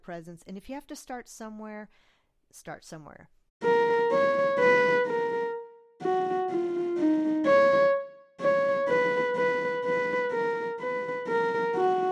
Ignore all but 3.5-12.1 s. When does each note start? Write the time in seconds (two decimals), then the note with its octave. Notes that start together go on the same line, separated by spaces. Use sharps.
3.64 A#4
4.12 C#5
4.60 B4
5.07 A#4
6.02 F#4
6.50 F4
6.98 D#4
7.46 C#5
8.41 C#5
8.89 B4
9.37 B4
9.85 B4
10.32 A#4
10.80 B4
11.28 A#4
11.75 F#4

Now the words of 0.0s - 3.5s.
presence and if you have to start somewhere, start somewhere.